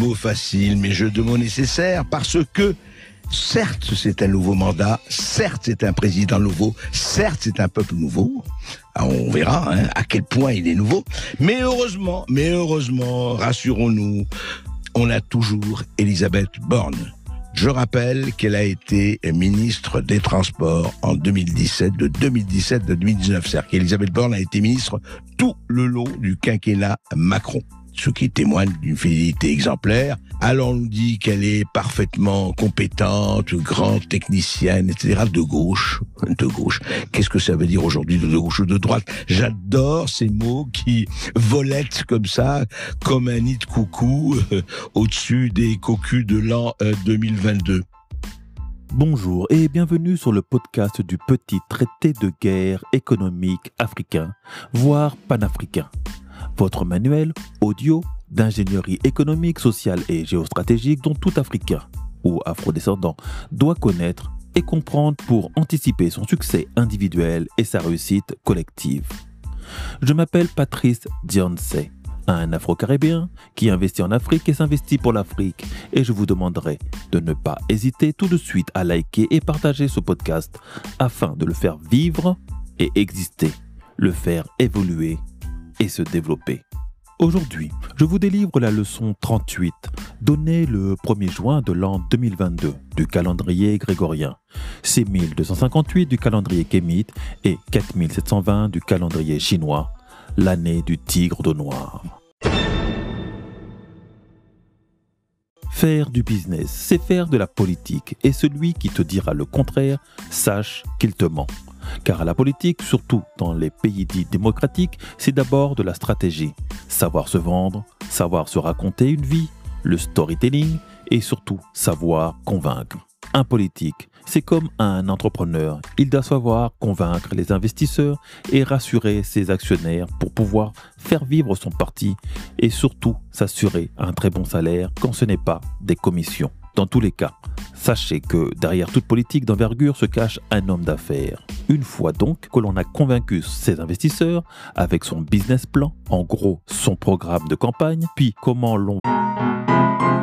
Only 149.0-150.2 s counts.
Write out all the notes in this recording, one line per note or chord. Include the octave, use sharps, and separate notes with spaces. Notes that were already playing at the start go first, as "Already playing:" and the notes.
B2 G#3 A#5
B2 G#3
C3 F3 G#3 B5
C3 F3 G#3 C6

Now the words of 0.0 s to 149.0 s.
mots facile, mais jeu de mots nécessaire, parce que certes c'est un nouveau mandat, certes c'est un président nouveau, certes c'est un peuple nouveau, ah, on verra hein, à quel point il est nouveau, mais heureusement, mais heureusement, rassurons-nous, on a toujours Elisabeth Borne je rappelle qu'elle a été ministre des Transports en 2017, de 2017 à 2019. C'est-à-dire qu'Elisabeth Borne a été ministre tout le long du quinquennat Macron ce qui témoigne d'une fidélité exemplaire. Alors on nous dit qu'elle est parfaitement compétente, grande technicienne, etc. De gauche, de gauche. Qu'est-ce que ça veut dire aujourd'hui de gauche ou de droite? J'adore ces mots qui volettent comme ça, comme un nid de coucou euh, au-dessus des cocus de l'an 2022. Euh, Bonjour et bienvenue sur le podcast du petit traité de guerre économique africain, voire panafricain votre manuel audio d'ingénierie économique, sociale et géostratégique dont tout Africain ou afrodescendant doit connaître et comprendre pour anticiper son succès individuel et sa réussite collective. Je m'appelle Patrice Dionce, un Afro-Caribéen qui investit en Afrique et s'investit pour l'Afrique, et je vous demanderai de ne pas hésiter tout de suite à liker et partager ce podcast afin de le faire vivre et exister, le faire évoluer et se développer. Aujourd'hui, je vous délivre la leçon 38, donnée le 1er juin de l'an 2022 du calendrier grégorien, 6258 du calendrier kémite et 4720 du calendrier chinois, l'année du tigre de noir. Faire du business, c'est faire de la politique, et celui qui te dira le contraire, sache qu'il te ment. Car la politique, surtout dans les pays dits démocratiques, c'est d'abord de la stratégie. Savoir se vendre, savoir se raconter une vie, le storytelling et surtout savoir convaincre. Un politique, c'est comme un entrepreneur. Il doit savoir convaincre les investisseurs et rassurer ses actionnaires pour pouvoir faire vivre son parti et surtout s'assurer un très bon salaire quand ce n'est pas des commissions. Dans tous les cas, sachez que derrière toute politique d'envergure se cache un homme d'affaires. Une fois donc que l'on a convaincu ses investisseurs avec son business plan, en gros son programme de campagne, puis comment l'on